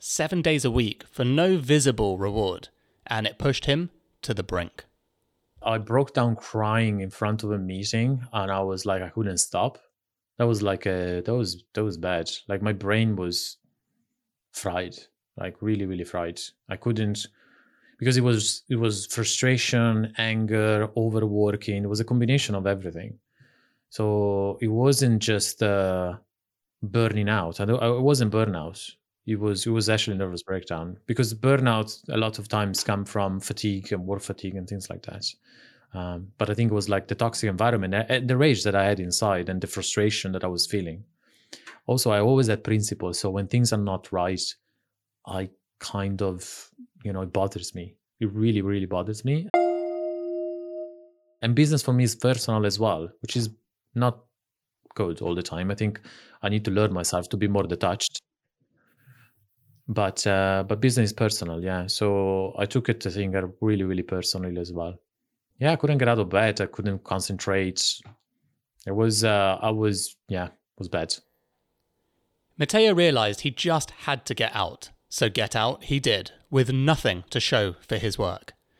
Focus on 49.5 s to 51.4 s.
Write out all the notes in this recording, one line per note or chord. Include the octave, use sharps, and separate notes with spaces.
F4 D#5 F5